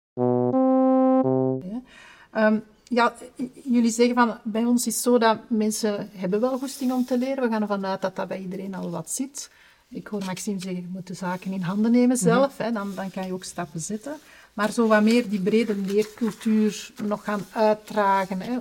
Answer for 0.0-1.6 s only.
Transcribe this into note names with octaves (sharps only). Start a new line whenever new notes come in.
B2
C4
C3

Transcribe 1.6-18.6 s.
mee. Hè. Um, ja, jullie zeggen van, bij ons is het zo dat mensen hebben wel goesting om te leren. We gaan ervan uit dat dat bij iedereen al wat zit. Ik hoor Maxime zeggen, je moet de zaken in handen nemen zelf, hè, dan, dan kan je ook stappen zetten. Maar zo wat meer die brede leercultuur nog gaan uitdragen, hè.